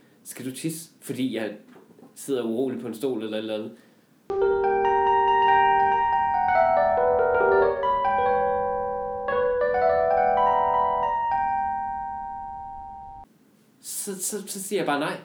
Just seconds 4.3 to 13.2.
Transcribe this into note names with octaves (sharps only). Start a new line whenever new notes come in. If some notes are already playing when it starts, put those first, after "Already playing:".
Already playing: G4
A#4
G5
A#5
A#5
A#5
A#5
G5
G5
A#5
G5
F#5
F#5
E5
D5
B4
A#4
A#4
G4
D5
C#5
B5
G5
B4
C#5
C#5
B4
D5
F#5
E5
D5
G5
F#5
B5
A#5
B5
A#5
G5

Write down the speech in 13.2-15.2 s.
Så, så, så siger jeg bare nej.